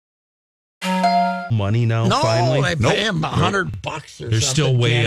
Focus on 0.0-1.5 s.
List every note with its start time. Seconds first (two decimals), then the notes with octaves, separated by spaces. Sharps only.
0.83 F#3
1.03 F5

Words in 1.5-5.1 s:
money now? No, finally? they pay them a hundred nope. bucks or They're something. still way